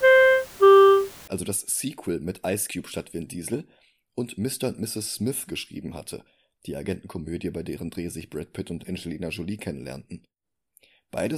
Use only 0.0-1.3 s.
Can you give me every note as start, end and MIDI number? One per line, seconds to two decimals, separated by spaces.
0.03 0.38 72
0.62 1.02 67